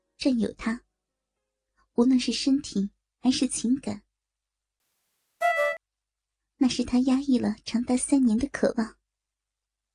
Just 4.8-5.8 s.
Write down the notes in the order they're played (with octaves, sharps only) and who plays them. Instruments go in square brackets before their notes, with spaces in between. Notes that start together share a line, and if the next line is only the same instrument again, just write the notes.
[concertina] E5 [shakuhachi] F5
[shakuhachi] D5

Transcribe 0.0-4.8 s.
占有他。无论是身体还是情感。